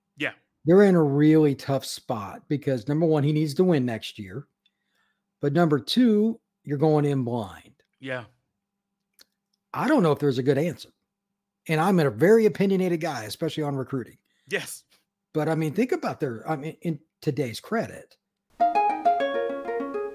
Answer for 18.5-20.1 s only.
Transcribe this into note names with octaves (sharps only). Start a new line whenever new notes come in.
D#4 F5
G#4 G#5
D#4 G5
G#4 F5
C#4 C#5
F4 A#4
C#4
F4 A#4
C#4
G#4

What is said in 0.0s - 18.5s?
Yeah. They're in a really tough spot because number one, he needs to win next year. But number two, you're going in blind. Yeah. I don't know if there's a good answer. And I'm a very opinionated guy, especially on recruiting. Yes. But I mean, think about their, I mean, in today's credit,